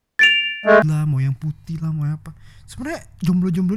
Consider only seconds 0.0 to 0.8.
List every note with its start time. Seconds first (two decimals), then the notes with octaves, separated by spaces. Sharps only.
0.19 A6 D7 F7
0.66 G#3 A3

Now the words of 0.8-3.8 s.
lah, mau yang putih lah, mau yang apa. Sebenarnya jomblo-jomblo